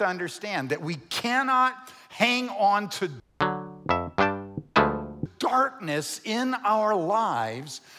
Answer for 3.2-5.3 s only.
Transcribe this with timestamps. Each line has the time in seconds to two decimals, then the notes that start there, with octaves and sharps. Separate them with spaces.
3.41 D3 F#3
3.89 F2 E5
4.18 G2 G3 D4 G5 A5
4.76 D2 F3 G#3 A3 B4 A5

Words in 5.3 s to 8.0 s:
darkness in our lives